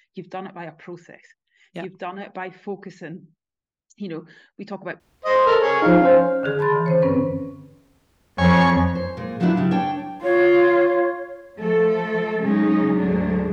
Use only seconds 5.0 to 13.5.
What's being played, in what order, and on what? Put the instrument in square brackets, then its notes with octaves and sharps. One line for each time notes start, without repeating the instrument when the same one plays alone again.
[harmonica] C5 D#5
A4 A#4
G#4 C#5
[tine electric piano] F3 D#4 [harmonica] F5
[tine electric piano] C#4 C5
[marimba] D3 D#3 G#4
A5 B5 C6 A6
D3 E3
C#4 C5 C#5
G2 C4 C#4 B4
[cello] F2 [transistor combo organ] C#5 G#5
[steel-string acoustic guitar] C5
A#2 G#3
F3 F#3 A3 B3 D4 E4
C#3 G3
D4 C#5 G5
[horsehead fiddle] F4 [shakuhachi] C#5
[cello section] F3 A3 A4
C#3 F#3 G#3 C#4 D#4
D2 G#2 F#3 G#3 D4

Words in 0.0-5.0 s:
you've done it by a process You've done it by focusing you know, we talk about